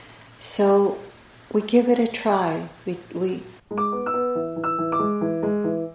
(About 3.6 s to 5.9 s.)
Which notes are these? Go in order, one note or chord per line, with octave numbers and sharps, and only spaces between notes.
G#3
D6
B3
E6
B3
E3
E3
E6
E3
D6
G#3
E3
G#3
E3